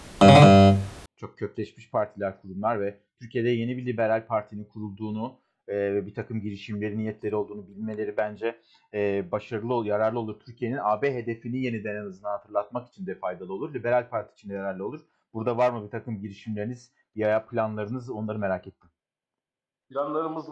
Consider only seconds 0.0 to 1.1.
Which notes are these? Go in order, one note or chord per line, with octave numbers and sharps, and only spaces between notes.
G2
C#3
D3
G2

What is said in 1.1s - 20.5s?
çok kökleşmiş partiler, kurumlar ve Türkiye'de yeni bir liberal partinin kurulduğunu e, ve bir takım girişimleri, niyetleri olduğunu bilmeleri bence e, başarılı olur, yararlı olur. Türkiye'nin AB hedefini yeniden en azından hatırlatmak için de faydalı olur. Liberal Parti için de yararlı olur. Burada var mı bir takım girişimleriniz veya planlarınız onları merak ettim. Planlarımız